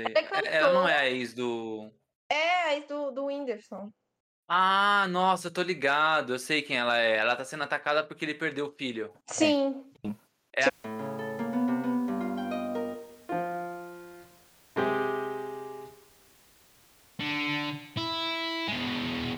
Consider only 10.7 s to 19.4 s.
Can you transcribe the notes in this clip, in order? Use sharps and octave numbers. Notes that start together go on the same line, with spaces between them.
A2
C#3
A4
A#3
B3
C3
B3
G2
F4
G5
D#5
A#4
F3 F4
C3 G#3 G4
D3
E4
B2 G#3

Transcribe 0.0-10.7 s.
Ela, é ela não é a ex do. É, a ex do, do Whindersson. Ah, nossa, eu tô ligado. Eu sei quem ela é. Ela tá sendo atacada porque ele perdeu o filho. Sim. É tipo...